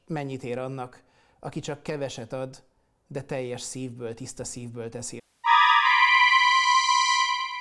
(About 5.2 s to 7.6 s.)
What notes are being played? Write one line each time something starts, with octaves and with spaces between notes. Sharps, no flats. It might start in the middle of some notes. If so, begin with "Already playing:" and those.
A#5 B5 D6 D#6 G#6 A6
B5 C6 B6 D7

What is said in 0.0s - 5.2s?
mennyit ér annak, aki csak keveset ad, de teljes szívből, tiszta szívből teszi